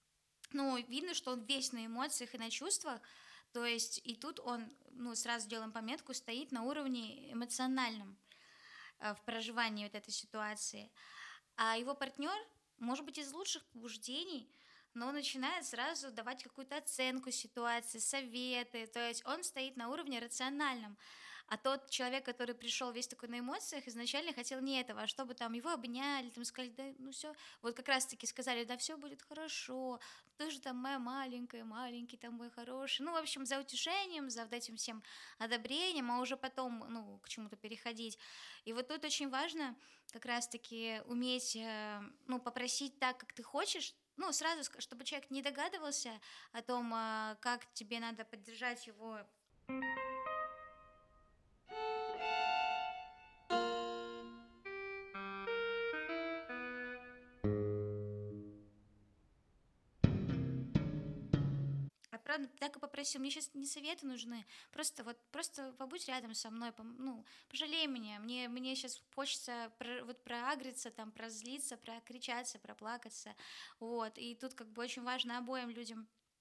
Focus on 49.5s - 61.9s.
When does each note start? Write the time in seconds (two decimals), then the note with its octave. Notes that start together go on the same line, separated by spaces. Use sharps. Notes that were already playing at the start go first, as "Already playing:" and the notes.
49.69 C4
49.82 A#5
49.97 C5
50.26 D#5
51.69 A4 F#5
52.17 F5 F#5 A5
53.50 A#3 F4
54.65 G4
55.14 G3
55.47 A#4
55.93 D#4
56.09 E4
56.49 B3
57.44 G#2
60.03 F2 A#2 F3 G3
60.28 C3 E3 G#3 A#3
60.75 D#1 D3 G#3 C#4
61.33 C#3